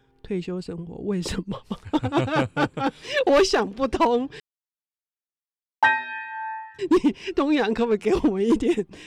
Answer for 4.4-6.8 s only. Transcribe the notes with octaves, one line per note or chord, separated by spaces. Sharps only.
A5 G6 A#6 D#7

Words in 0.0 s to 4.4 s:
退休生活为什么？我想不通。